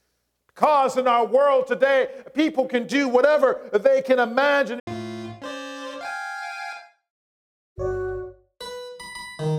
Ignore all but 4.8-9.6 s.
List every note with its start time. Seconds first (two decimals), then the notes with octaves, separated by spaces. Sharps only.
4.87 A2 F4
5.42 C#4 C5 D5
6.01 F5 G5 G#5
7.78 G1 F#4 C#5 D5
8.61 B4
9.00 B5
9.15 B5
9.39 D#3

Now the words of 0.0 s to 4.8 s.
Because in our world today, people can do whatever they can imagine